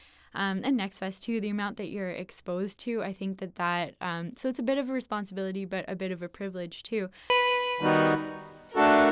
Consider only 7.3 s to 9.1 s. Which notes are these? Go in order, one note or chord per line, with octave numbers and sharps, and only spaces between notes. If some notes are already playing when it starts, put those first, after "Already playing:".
Already playing: B4
D#3 G3 B3 D#4 F#4
A3 D4 F#4 A4 A#4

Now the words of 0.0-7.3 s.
um, and Next Fest too, the amount that you're exposed to, I think that that, um, so it's a bit of a responsibility, but a bit of a privilege too.